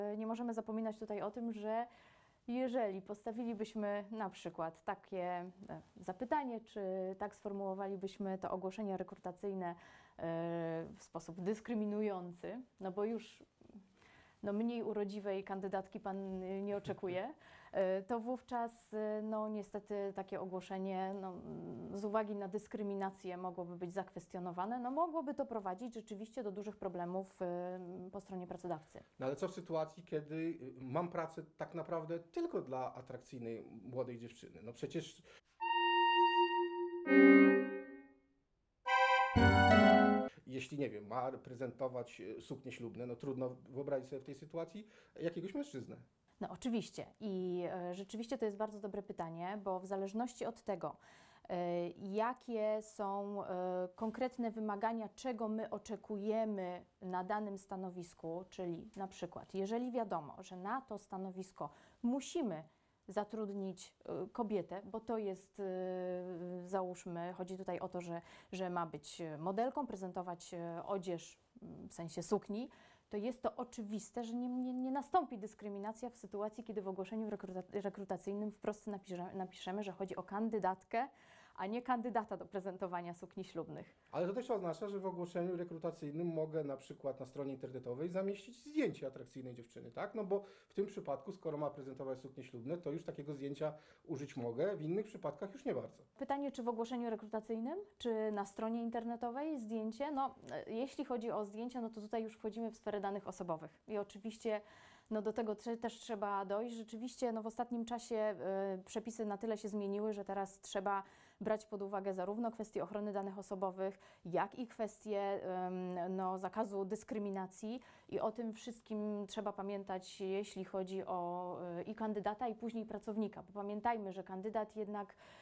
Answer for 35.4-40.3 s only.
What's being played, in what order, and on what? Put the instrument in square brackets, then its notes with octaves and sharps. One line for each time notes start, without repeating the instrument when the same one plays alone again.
[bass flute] F4 [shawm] A#5
[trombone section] G3 C4 C#4 [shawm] D#4 [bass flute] G4
[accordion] C5 G5 B5
[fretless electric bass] F#2 A#3 [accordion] G3 F#5 F#6
[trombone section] G#3 C4 [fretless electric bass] A#3 [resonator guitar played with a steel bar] E5